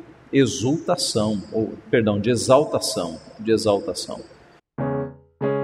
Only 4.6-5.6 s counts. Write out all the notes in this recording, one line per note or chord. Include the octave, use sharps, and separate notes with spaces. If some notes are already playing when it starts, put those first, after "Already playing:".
E2 C#3 G#3 C#4
C#3 G#3 C#4